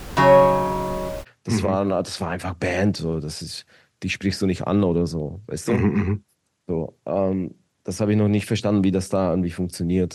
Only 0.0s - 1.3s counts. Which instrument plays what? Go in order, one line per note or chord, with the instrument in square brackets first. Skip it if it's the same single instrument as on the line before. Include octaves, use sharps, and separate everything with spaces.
[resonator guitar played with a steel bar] C#3 F#3 [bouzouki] D#4 C#5 G#5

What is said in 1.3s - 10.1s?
Das mhm. waren, das war einfach Band, so. Das ist, die sprichst du nicht an oder so, weißt du? Mhm. mhm. So, ähm, das habe ich noch nicht verstanden, wie das da irgendwie funktioniert.